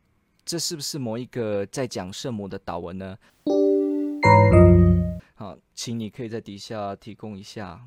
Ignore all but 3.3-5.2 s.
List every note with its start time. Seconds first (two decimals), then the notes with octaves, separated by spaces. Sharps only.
3.47 D4 G4
4.23 G#2 E3 B4 C#5 A#5 C7
4.50 C2 F#2 F3 D#5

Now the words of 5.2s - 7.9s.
好，请你可以在底下提供一下。